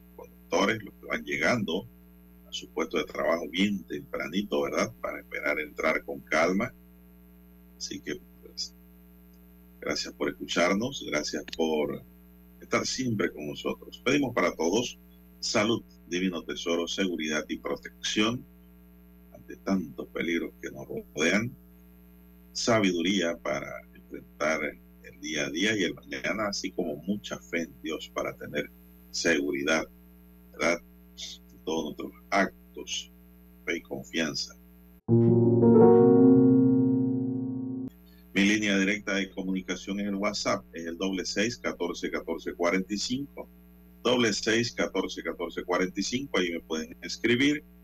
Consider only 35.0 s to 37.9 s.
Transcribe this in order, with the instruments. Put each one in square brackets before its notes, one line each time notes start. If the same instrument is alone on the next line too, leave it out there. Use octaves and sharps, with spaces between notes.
[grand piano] A#2
F#3
C#4
A#3
A4
F#3 F#4 A#4
C3
C3
C3